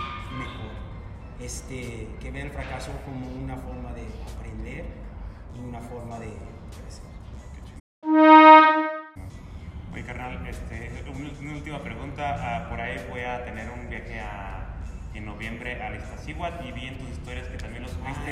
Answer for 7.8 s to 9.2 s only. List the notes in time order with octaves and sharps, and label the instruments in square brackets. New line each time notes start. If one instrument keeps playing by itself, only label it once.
[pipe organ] D#4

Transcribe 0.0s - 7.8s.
mejor. Este, que ve el fracaso como una forma de aprender y una forma de crecer.